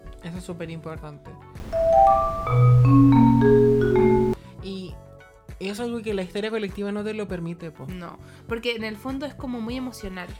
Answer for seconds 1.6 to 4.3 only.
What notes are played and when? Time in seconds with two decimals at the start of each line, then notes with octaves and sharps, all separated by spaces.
1.73 E5
1.93 G5
2.07 D6
2.47 B2
2.85 C#4
3.12 A#3
3.41 G#4
3.81 F#4
3.96 A3